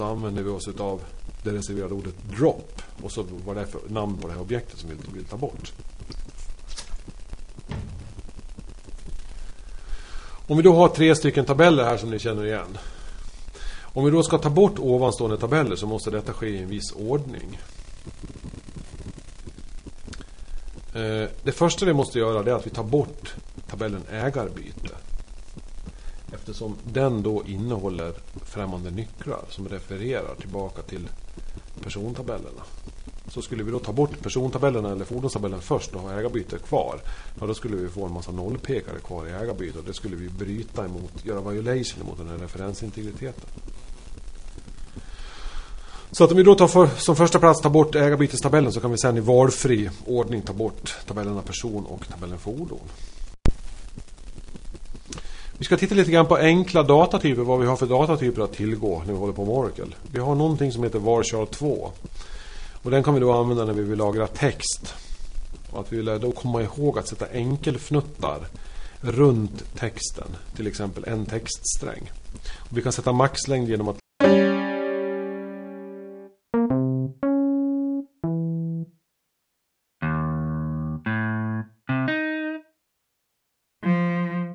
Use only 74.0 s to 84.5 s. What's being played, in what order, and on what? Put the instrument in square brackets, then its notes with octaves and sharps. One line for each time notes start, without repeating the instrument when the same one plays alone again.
[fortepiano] G3 C#4
[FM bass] A#3
C3
C#4
E3
[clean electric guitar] D#2
A2
C3
D#4
[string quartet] F3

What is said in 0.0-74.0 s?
använder vi oss av det reserverade ordet drop. Och så var det för namn på det här objektet som vi vill ta bort. Om vi då har tre stycken tabeller här som ni känner igen. Om vi då ska ta bort ovanstående tabeller så måste detta ske i en viss ordning. Eh, det första vi måste göra är att vi tar bort tabellen ägarbyte. Eftersom den då innehåller främmande nycklar som refererar tillbaka till persontabellerna. Så skulle vi då ta bort persontabellerna eller fordonstabellen först och ha ägarbyte kvar. Ja, då skulle vi få en massa nollpekare kvar i ägarbyte och det skulle vi bryta emot, göra violation mot den här referensintegriteten. Så att om vi då tar för, som första plats tar bort ägarbytestabellen så kan vi sedan i valfri ordning ta bort tabellerna person och tabellen fordon. Vi ska titta lite grann på enkla datatyper, vad vi har för datatyper att tillgå när vi håller på med Oracle. Vi har någonting som heter varchar 2. Och den kan vi då använda när vi vill lagra text. Och att vi vill då komma ihåg att sätta enkelfnuttar runt texten. Till exempel en textsträng. Och vi kan sätta maxlängd genom att